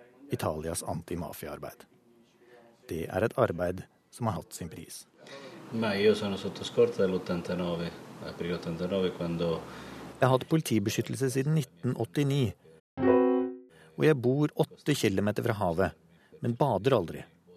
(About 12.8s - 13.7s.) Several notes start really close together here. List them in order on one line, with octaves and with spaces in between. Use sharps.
C4 F#4 B4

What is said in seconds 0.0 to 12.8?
Italias antimafiaarbeid. Det er et arbeid som har hatt sin pris. Jeg har hatt politibeskyttelse siden 1989,